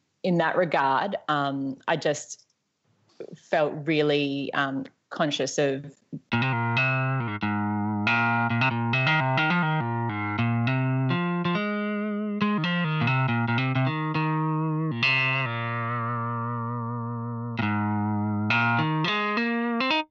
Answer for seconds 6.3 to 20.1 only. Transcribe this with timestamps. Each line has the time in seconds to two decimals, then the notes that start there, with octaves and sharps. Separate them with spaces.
6.33 A#2
6.42 C3
6.53 A#2
6.77 C3
7.20 A#2
7.27 G#2
7.43 G#2
8.07 A#2
8.50 A#2
8.61 C3
8.71 A#2
8.93 C3
9.06 D#3
9.20 C3
9.37 D#3
9.50 F3
9.63 D#3
9.81 A#2
10.09 G#2
10.39 A#2
10.67 C3
11.10 F3
11.45 F3
11.55 G#3
12.42 G#3
12.58 D#3
12.64 F3
12.84 D#3
13.01 A#2
13.07 C3
13.28 A#2
13.48 A#2
13.58 C3
13.75 C3
13.87 D#3
14.15 D#3
14.91 A#2
15.02 C3
15.46 A#2
17.59 A#2
17.62 G#2
18.50 A#2
18.79 D#3
19.04 F3
19.08 G#3
19.37 A#3
19.80 C4
19.91 D#4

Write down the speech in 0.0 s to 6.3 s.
in that regard, um, I just felt really um, conscious of